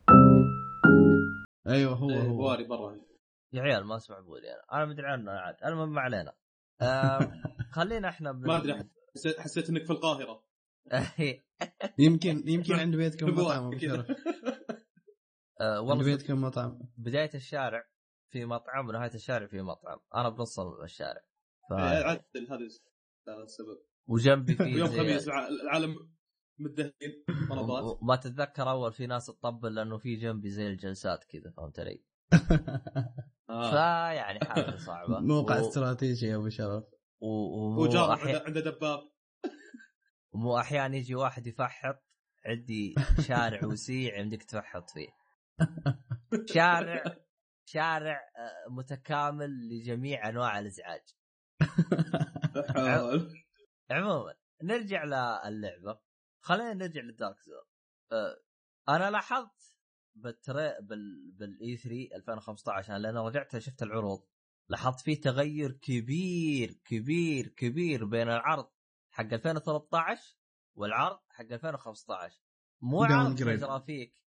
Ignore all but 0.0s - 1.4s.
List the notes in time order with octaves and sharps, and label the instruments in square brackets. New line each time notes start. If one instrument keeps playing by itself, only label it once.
[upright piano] E2 C3 G3 E6
G2 E3 G#3 C#4 F6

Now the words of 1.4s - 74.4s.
أيوه هو إيه، هو. بواري برا. يا عيال ما أسمع بوري أنا. أنا مدري عنه عاد. المهم ما علينا. آه خلينا إحنا. ما أدري حسيت, حسيت إنك في القاهرة. يمكن يمكن عند بيتكم بوارق مطعم أبو. شرف. آه والله بيتكم مطعم. بداية الشارع في مطعم ونهاية الشارع في مطعم. أنا بنص الشارع. ف... إيه، عدل هذا السبب. وجنبي في ويوم زي- خميس الع- العالم مدهين طلبات ما تتذكر أول في ناس تطبل لأنه في جنبي زي الجلسات كذا فهمت علي؟ آه. فيعني حاجة صعبة. موقع و... استراتيجي يا أبو شرف. و... و... وجار وأحي- عنده عنده دباب. مو أحيانا يجي واحد يفحط عندي شارع وسيع يمديك تفحط فيه. شارع شارع آه، متكامل لجميع أنواع الإزعاج. عموما نرجع للعبة خلينا نرجع للدارك زون أه أنا لاحظت بالتري بال بال E3 2015 لأن رجعت شفت العروض لاحظت فيه تغير كبير كبير كبير بين العرض حق 2013 والعرض حق 2015 مو. عرض كجرافيك